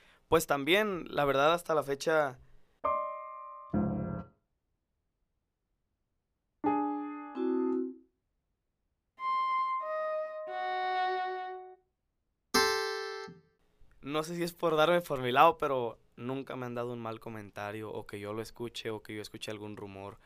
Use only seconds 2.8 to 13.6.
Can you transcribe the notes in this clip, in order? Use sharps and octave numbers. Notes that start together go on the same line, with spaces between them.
D5 D#5 C6 D6
F1 C#2 G#2
D4 G#4
C4 E4 F#4
C6
D#5
F#4
G4 A4 C6